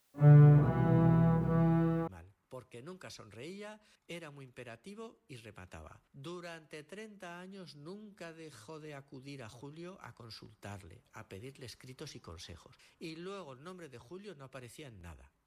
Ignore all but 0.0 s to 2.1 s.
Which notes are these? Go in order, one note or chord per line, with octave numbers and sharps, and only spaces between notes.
C2 B2 D3
E3
E3